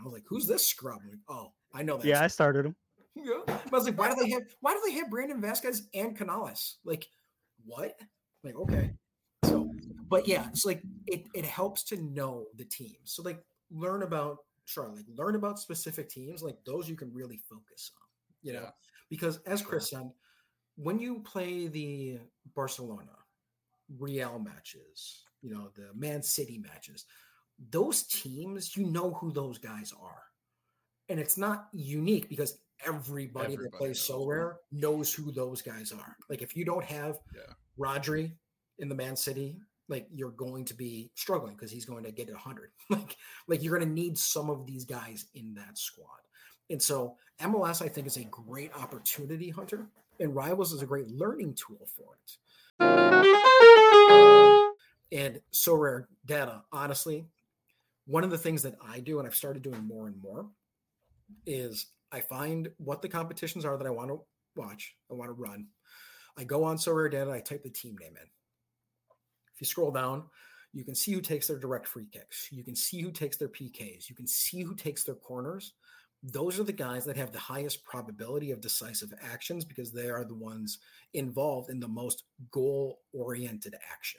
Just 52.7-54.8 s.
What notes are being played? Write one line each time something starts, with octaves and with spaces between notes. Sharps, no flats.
C3 D#3 F#3 A#3 C#4 F4
F4
F#4
G4
G#4
C5
A#4
A4
G#4
C#3 E3 G3 G#4